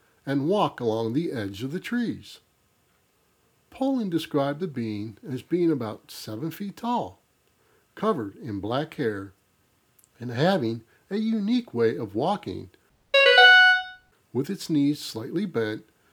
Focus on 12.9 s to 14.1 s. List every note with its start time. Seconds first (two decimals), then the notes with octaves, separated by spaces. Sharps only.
13.14 C#5
13.26 B4
13.37 F#5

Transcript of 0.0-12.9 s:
and walk along the edge of the trees. Poling described the being as being about seven feet tall, covered in black hair, and having a unique way of walking